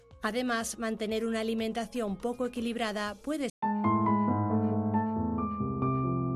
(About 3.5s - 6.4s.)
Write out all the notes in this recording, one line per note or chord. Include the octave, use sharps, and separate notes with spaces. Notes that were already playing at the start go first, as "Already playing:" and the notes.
G#3 A5
A2 C6
G#3 B5
G#2
A3
A3
A3 A5
E2
G#3 D6
C2
C3 D6
F3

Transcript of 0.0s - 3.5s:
Además, mantener una alimentación poco equilibrada puede